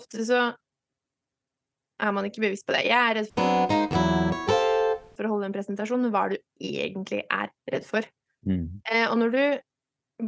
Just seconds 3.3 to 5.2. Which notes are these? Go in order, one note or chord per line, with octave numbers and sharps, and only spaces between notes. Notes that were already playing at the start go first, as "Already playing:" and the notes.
F#3 B3 C4 D4 G#4
G#3 A#3 D#4 C5
E2 A#2 D#3 F#3 E4
C#5
G4 A4 A#4 C5 F5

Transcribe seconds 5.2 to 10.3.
for å holde en presentasjon, men hva er det du egentlig er redd for? Mm. Eh, og når du